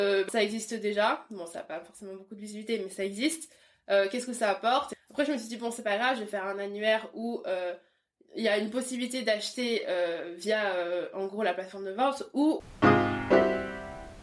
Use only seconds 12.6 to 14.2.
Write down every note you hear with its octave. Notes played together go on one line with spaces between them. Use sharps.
G#2 C3 F4 G#4 D#6
G3 C4 E4 F#4 G4 E5